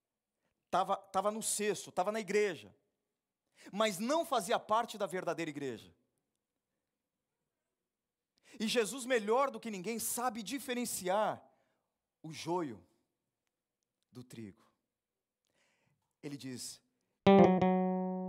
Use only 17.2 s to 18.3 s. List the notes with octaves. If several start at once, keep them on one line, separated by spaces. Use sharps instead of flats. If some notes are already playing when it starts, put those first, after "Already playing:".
G3
F3
F#3
F#3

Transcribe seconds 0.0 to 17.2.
estava tava no cesto, estava na igreja, mas não fazia parte da verdadeira igreja. E Jesus, melhor do que ninguém, sabe diferenciar o joio do trigo. Ele diz: